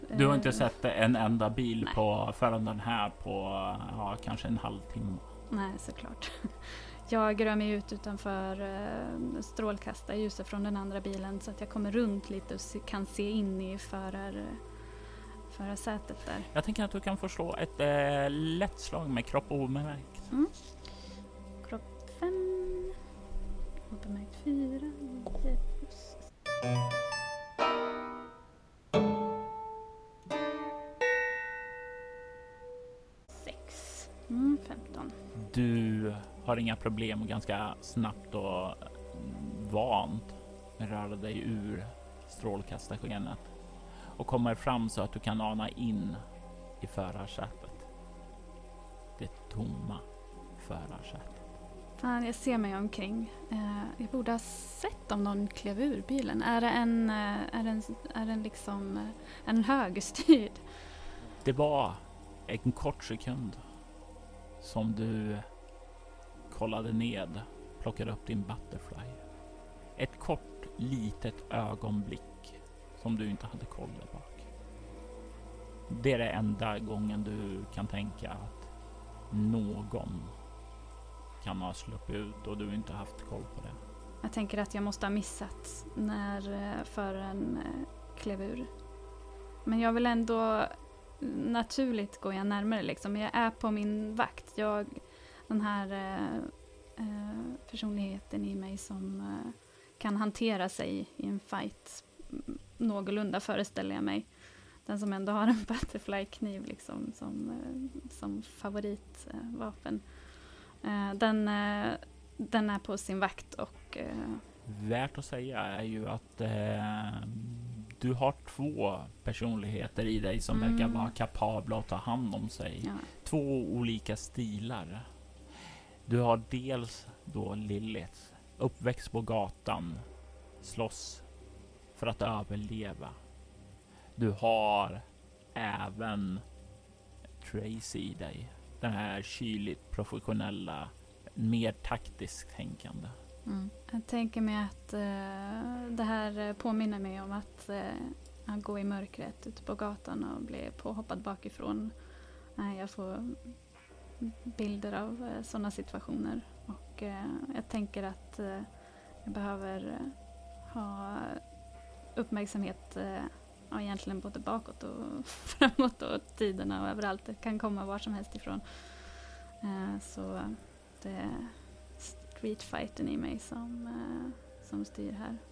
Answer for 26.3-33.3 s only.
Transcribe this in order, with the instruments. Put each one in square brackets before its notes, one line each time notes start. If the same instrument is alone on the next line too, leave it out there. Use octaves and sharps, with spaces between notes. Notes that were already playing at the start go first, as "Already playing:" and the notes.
[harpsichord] D5
B2
B5
D5
A5
[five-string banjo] B3 D#4 E4 G4 A#4
[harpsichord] G#2 D3 [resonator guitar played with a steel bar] A4
[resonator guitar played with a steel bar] D4 D#4 A4
[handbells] B4 A5 A#6 B6